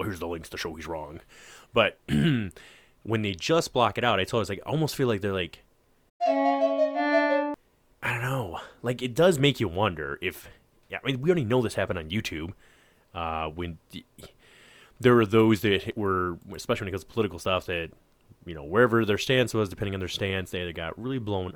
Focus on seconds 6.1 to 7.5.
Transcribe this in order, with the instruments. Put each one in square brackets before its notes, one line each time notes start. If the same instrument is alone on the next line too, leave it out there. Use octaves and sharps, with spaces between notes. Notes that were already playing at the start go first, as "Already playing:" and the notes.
[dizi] F5
[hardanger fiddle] C#4 [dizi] E5
[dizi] F5
[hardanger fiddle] C#4 [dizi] E5
[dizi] D#5
[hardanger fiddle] D4 [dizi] F5
[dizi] E5
C#5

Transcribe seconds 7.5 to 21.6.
i don't know. Like it does make you wonder if yeah i mean we already know this happened on youtube uh when the, there were those that were especially when it comes to political stuff that you know wherever their stance was depending on their stance they either got really blown